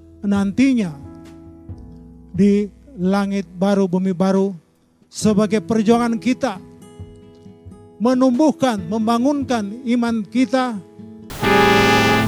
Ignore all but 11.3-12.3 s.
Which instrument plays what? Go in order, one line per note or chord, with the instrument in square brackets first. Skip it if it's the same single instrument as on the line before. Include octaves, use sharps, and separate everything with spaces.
[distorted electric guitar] A2 C4 [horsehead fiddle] G3 [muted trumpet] D4 [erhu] G#4